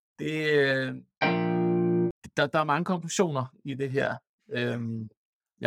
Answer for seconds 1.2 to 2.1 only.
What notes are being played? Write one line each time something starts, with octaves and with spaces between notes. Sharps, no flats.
A#2 F3 D4 A#4 E5 G5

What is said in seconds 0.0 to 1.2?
det, øh,